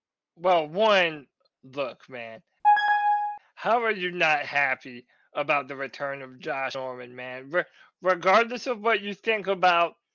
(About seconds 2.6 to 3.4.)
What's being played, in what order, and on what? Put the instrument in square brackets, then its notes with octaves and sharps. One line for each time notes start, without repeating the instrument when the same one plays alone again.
[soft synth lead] G#5
G#6
G#5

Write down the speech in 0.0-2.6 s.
Well, one, look, man,